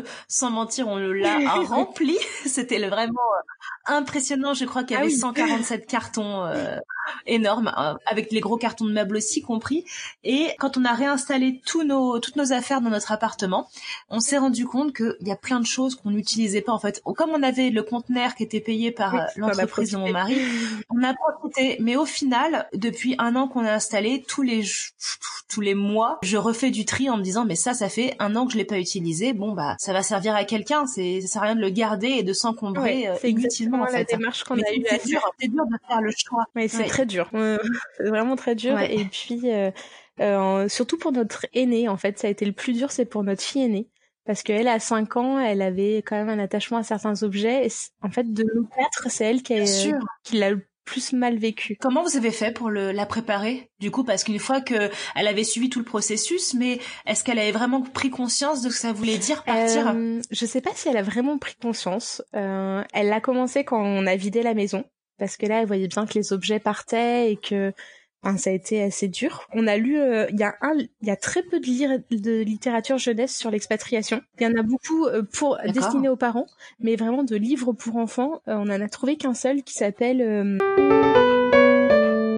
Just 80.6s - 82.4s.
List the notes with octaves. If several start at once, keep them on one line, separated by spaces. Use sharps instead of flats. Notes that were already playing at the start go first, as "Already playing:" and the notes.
Already playing: G4
C#4 G4
A4
A4
B3 B4
B3 C#5
A3 D5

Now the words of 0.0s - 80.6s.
sans mentir, on l'a rempli. C'était vraiment impressionnant. Je crois qu'il y ah avait 147 cartons énormes, avec les gros cartons de meubles aussi compris. Et quand on a réinstallé tous nos, toutes nos affaires dans notre appartement, on s'est rendu compte qu'il y a plein de choses qu'on n'utilisait pas en fait. Comme on avait le conteneur qui était payé par euh, l'entreprise de mon mari, on a profité. Mais au final, depuis un an qu'on a installé, tous les tous les mois, je refais du tri en me disant mais ça, ça fait un an que je l'ai pas utilisé. Bon bah ça va servir à quelqu'un. C'est ça sert à rien de le garder et de s'encombrer euh, inutilement en fait. la démarche qu'on a eu. C'est dur, c'est dur de faire le choix. Mais c'est très dur. c'est vraiment très dur. Et puis euh, euh, surtout pour notre aînée en fait ça a été le plus dur c'est pour notre fille aînée parce qu'elle a 5 ans elle avait quand même un attachement à certains objets et en fait de nous quatre c'est elle qui, a, qui l'a plus mal vécu. Comment vous avez fait pour le, la préparer du coup? Parce qu'une fois que elle avait suivi tout le processus, mais est-ce qu'elle avait vraiment pris conscience de ce que ça voulait dire partir? Euh, Je sais pas si elle a vraiment pris conscience. Euh, elle l'a commencé quand on a vidé la maison parce que là elle voyait bien que les objets partaient et que ça a été assez dur. On a lu, euh, il y a un, il y a très peu de, de littérature jeunesse sur l'expatriation. Il y en a beaucoup euh, pour destinés aux parents, mais vraiment de livres pour enfants, euh, on en a trouvé qu'un seul qui s'appelle